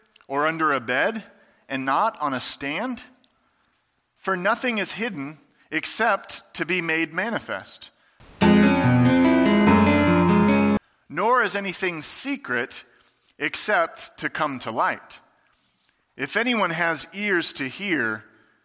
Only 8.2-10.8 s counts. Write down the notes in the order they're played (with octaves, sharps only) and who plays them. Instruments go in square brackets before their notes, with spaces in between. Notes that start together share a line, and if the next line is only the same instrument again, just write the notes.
[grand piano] F2 [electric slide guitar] G#3
[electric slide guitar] C#4
B2
C4
E4
G#3
[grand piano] F#2 [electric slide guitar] A3
[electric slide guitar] D4
F3
G#3
C#4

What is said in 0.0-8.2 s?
or under a bed and not on a stand? For nothing is hidden except to be made manifest,